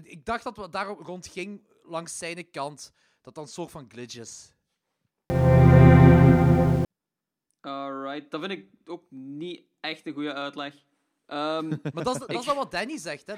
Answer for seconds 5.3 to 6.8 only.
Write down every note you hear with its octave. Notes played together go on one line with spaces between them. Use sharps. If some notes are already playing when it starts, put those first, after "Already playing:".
Already playing: E2 C3 F3 C4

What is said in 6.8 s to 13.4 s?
Alright, dat vind ik ook niet echt een goede uitleg. Ehm, Maar dat is, dat is dan wat Danny zegt, hè.